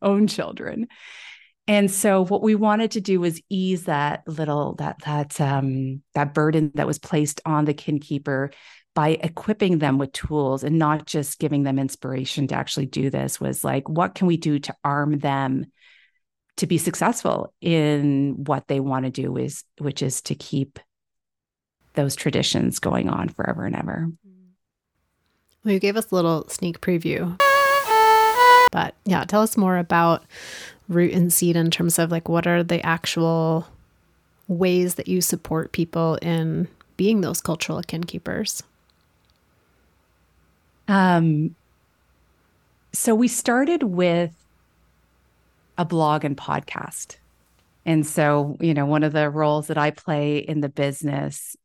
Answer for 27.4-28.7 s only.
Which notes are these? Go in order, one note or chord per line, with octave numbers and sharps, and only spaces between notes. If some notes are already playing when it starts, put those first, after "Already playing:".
Already playing: C#5
A4
B4